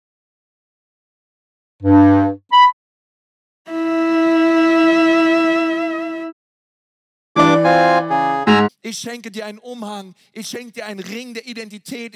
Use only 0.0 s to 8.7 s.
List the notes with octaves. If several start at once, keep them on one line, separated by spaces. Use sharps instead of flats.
G2
B5
E4 E5
G2 E3 D4 D5 D6
C4 F4 G#5
C#3 G#4
G#2 G#5 A#5 E6 F7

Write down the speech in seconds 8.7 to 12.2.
Ich schenke dir einen Umhang. Ich schenke dir einen Ring der Identität.